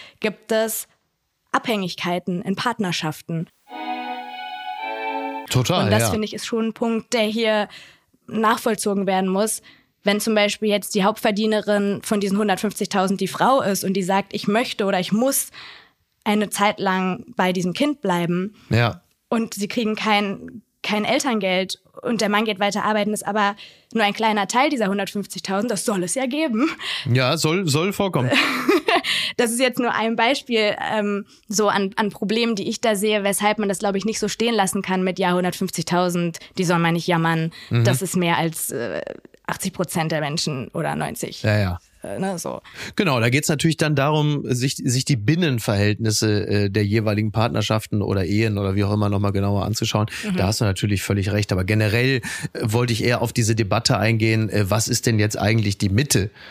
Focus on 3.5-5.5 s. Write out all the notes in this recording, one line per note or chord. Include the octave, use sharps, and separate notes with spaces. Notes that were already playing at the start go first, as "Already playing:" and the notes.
B3 D#4 G#4 F#5 G#5
F#5 G#5
C#4 E4 A4 G5 A5